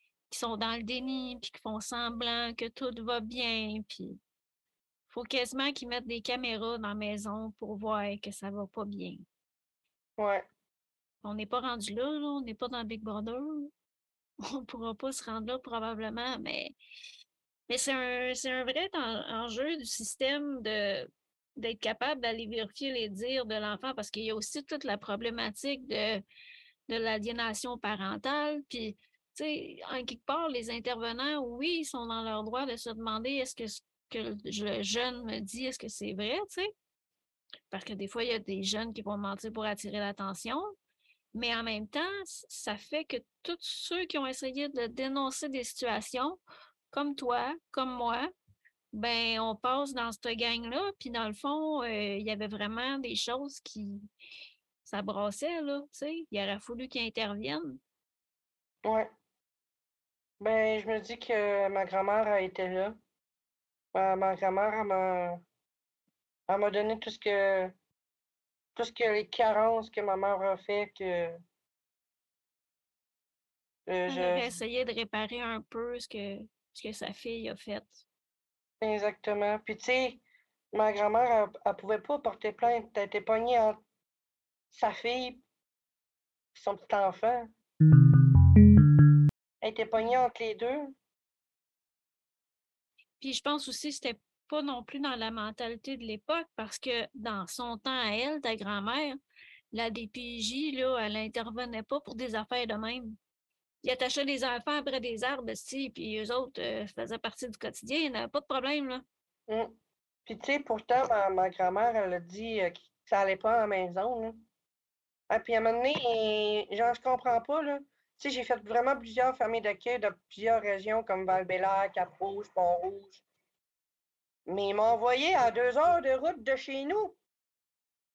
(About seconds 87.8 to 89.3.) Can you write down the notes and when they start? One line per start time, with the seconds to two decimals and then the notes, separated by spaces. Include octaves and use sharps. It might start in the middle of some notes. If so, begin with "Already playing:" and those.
Already playing: D#3
87.92 C3
88.14 C3
88.35 F2
88.56 G#3
88.77 D3
88.99 D3